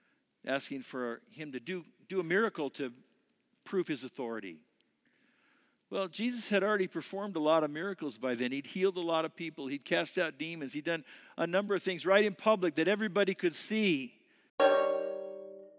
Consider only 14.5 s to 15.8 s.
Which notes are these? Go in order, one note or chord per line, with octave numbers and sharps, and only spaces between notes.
D#3 G3 C#5